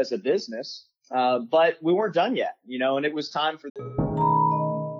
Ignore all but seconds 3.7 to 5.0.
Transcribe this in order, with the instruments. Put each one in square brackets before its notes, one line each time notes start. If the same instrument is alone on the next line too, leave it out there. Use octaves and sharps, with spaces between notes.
[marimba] B2 G#4
[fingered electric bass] D#3 A3 C#4
[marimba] A#5 B5
D#5